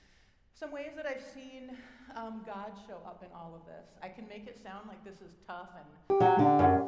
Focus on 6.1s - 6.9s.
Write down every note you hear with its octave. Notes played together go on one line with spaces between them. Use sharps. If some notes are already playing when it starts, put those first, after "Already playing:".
Already playing: G4
F#3
D3
F#2